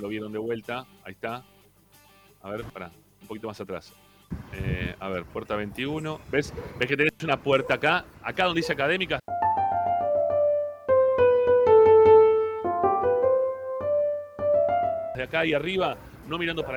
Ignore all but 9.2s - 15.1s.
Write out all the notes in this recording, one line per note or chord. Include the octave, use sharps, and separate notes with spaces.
F5
A5
G5
F5
F5
D5
E5
D5
C5
B4
B4
A4
A4
A4
F4
G4
B4
C5
D5
D5
E5
F5
E5